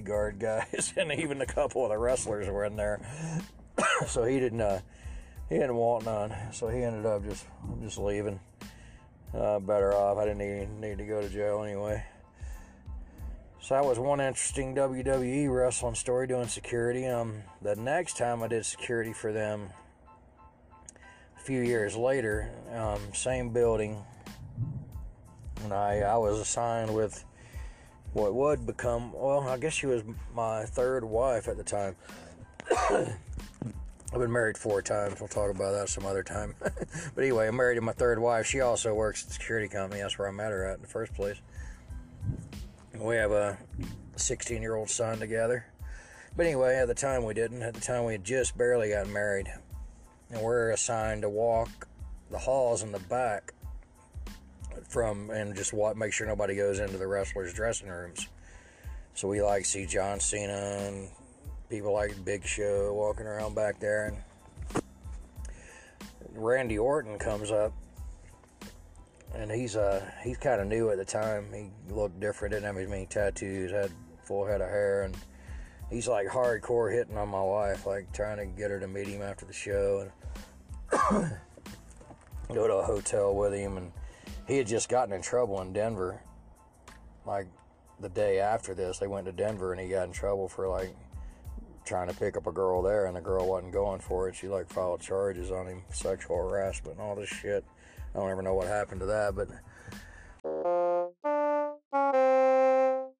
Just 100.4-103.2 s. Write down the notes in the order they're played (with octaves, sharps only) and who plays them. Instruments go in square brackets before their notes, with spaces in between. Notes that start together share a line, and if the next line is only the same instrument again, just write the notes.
[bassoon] D#2
F3
D4
C#4
C4